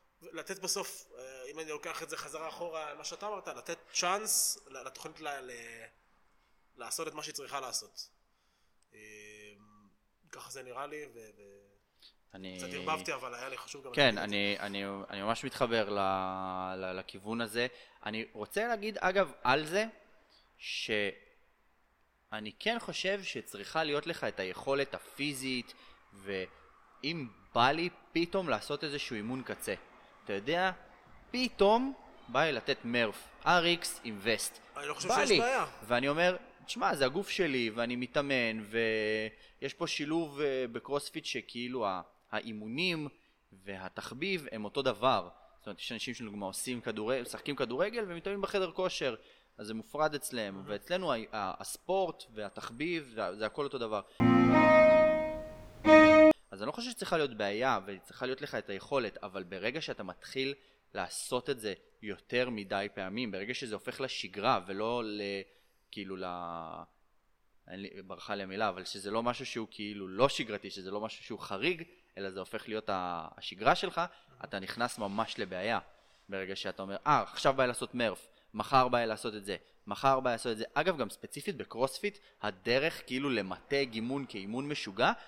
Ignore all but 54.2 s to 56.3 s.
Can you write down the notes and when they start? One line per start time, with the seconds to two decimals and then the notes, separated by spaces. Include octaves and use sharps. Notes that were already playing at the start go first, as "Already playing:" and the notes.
Already playing: A#2 F3 C4
54.51 D#4 D#5
55.86 D#4 D#5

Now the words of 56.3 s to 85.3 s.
אז אני לא חושב שצריכה להיות בעיה וצריכה להיות לך את היכולת, אבל ברגע שאתה מתחיל לעשות את זה יותר מדי פעמים, ברגע שזה הופך לשגרה ולא ל... כאילו ל... אין לי, ברכה לי המילה, אבל שזה לא משהו שהוא כאילו לא שגרתי, שזה לא משהו שהוא חריג, אלא זה הופך להיות השגרה שלך, אתה נכנס ממש לבעיה. ברגע שאתה אומר, אה, ah, עכשיו בא לי לעשות מרף, מחר בא לי לעשות את זה, מחר בא לי לעשות את זה. אגב, גם ספציפית בקרוספיט, הדרך כאילו למטה גימון כאימון משוגע,